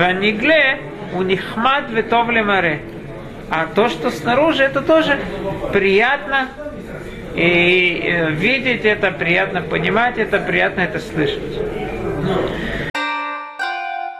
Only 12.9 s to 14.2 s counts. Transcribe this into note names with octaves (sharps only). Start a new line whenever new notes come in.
D4 C5 A#5
F4 F#5 G5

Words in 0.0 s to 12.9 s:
анигле у нихмад ветовле море. А то, что снаружи, это тоже приятно и э, видеть это, приятно понимать это, приятно это слышать.